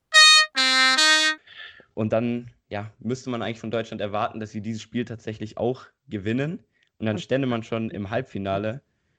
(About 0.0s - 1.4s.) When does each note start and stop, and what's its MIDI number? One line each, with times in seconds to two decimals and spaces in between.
0.14 0.40 75
0.56 0.96 60
0.97 1.29 63